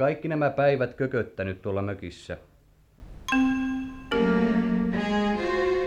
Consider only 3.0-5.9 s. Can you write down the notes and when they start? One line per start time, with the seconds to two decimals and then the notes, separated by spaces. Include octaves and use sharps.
3.28 C4 C6
4.11 F#3 A3 A#3 C#4 G4 A#4
4.94 G#3 G#4
5.38 F4 F#4 C5